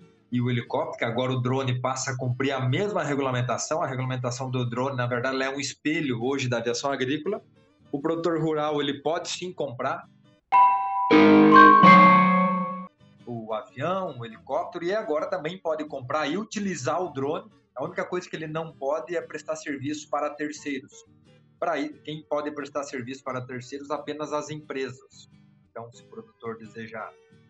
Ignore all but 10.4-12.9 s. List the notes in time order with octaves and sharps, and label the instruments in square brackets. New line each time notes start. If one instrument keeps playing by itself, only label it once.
[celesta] G5 B5
[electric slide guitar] D#4 G#4 A#4
[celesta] C6 C#6 G6
[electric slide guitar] F#3 C5 C#5 [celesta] C#6 C7